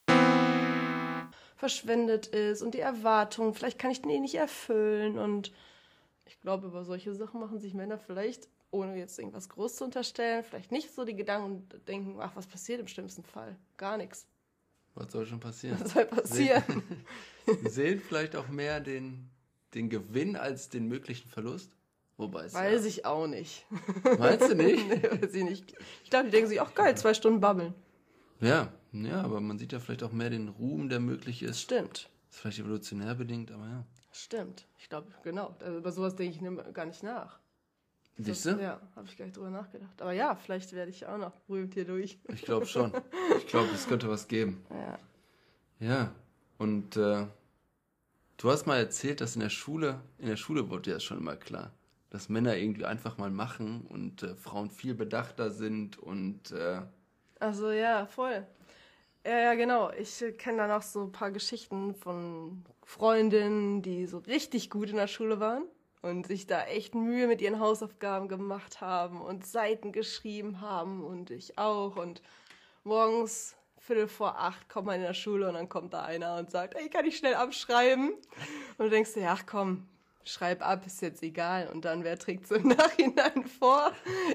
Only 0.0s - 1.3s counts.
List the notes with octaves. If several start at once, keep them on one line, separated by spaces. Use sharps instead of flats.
E3 B3 C4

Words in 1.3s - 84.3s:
verschwendet ist und die Erwartungen, vielleicht kann ich die nicht erfüllen. Und ich glaube, über solche Sachen machen sich Männer vielleicht, ohne jetzt irgendwas groß zu unterstellen, vielleicht nicht so die Gedanken und denken, ach, was passiert im schlimmsten Fall? Gar nichts. Was soll schon passieren? Was soll passieren? Sehen vielleicht auch mehr den, den Gewinn als den möglichen Verlust? Wobei es Weiß ja, ich auch nicht. Meinst du nicht? nee, weiß ich nicht. Ich glaube, die denken sich, ach geil, zwei Stunden babbeln. Ja, ja, aber man sieht ja vielleicht auch mehr den Ruhm, der möglich ist. Stimmt. Ist vielleicht evolutionär bedingt, aber ja. Stimmt. Ich glaube, genau. Also über sowas denke ich gar nicht nach. Siehst du? Ja, habe ich gar nicht drüber nachgedacht. Aber ja, vielleicht werde ich auch noch berühmt hier durch. Ich glaube schon. Ich glaube, es könnte was geben. Ja. Ja. Und äh, du hast mal erzählt, dass in der Schule, in der Schule wurde ja schon immer klar, dass Männer irgendwie einfach mal machen und äh, Frauen viel bedachter sind und äh, Also ja, voll. Ja, ja, genau. Ich äh, kenne da noch so ein paar Geschichten von Freundinnen, die so richtig gut in der Schule waren. und sich da echt Mühe mit ihren Hausaufgaben gemacht haben und Seiten geschrieben haben und ich auch. Und morgens Viertel vor acht kommt man in der Schule und dann kommt da einer und sagt, ey, kann ich schnell abschreiben? Und du denkst dir, ach komm, schreib ab, ist jetzt egal. Und dann, wer trägt so im Nachhinein vor?